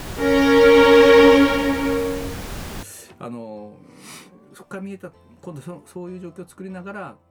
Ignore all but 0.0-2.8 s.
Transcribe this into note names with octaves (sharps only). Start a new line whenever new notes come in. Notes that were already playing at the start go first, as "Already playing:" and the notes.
C#4 A#4 C#5